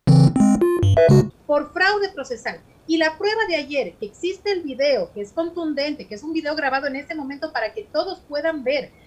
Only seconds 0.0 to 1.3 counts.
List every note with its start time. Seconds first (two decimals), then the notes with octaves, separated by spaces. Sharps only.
0.07 C#3 E3 C4
0.36 G#3 C4
0.61 F4
0.83 G2
0.97 B4 E5
1.09 C#3 G#3 F#4